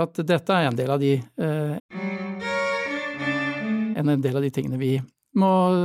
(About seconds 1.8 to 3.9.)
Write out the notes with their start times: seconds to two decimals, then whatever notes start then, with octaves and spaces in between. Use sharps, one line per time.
1.92 F#3 G3
2.41 A#4 C#5
2.88 D4
3.17 C#3 D4
3.60 G#3 A3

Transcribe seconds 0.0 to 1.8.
at dette er en del, de, eh,